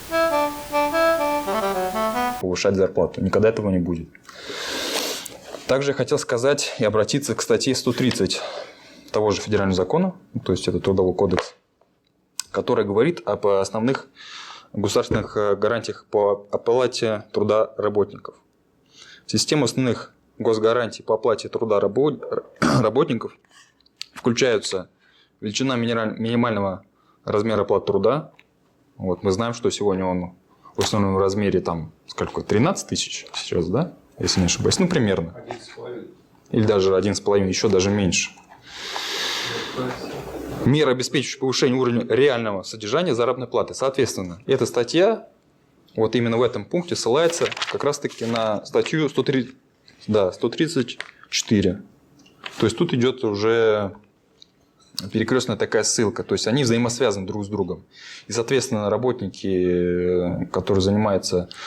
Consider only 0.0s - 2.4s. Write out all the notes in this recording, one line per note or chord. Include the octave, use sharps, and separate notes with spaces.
E4
D4
D4
E4
D4
G3
A3
G3
F#3
A3
B3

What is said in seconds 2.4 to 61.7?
повышать зарплату. Никогда этого не будет. Также я хотел сказать и обратиться к статье 130 того же федерального закона, то есть это Трудовой кодекс, который говорит об основных государственных э, гарантиях по оплате труда работников. Система основных госгарантий по оплате труда работников включаются величина минимального размер оплаты труда. Вот мы знаем, что сегодня он в основном размере там сколько, 13 тысяч сейчас, да? Если не ошибаюсь. Ну, примерно. 11,5. Или даже 11,5, еще даже меньше. Меры, обеспечивающие повышение уровня реального содержания заработной платы. Соответственно, эта статья вот именно в этом пункте ссылается как раз-таки на статью 130, да, 134. То есть тут идет уже перекрестная такая ссылка. То есть они взаимосвязаны друг с другом. И, соответственно, работники, которые занимаются